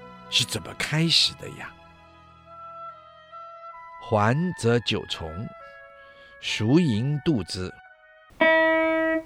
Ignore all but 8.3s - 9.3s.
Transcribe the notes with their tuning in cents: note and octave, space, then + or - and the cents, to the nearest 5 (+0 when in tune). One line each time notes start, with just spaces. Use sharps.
E4 -40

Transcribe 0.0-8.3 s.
是怎么开始的呀？环则九重，孰盈度之？